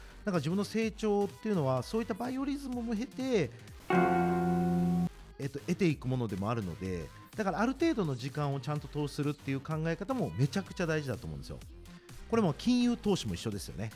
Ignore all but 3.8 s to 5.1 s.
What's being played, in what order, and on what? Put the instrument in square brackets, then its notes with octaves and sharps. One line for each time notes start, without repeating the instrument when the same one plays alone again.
[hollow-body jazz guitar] F2 F3 F#4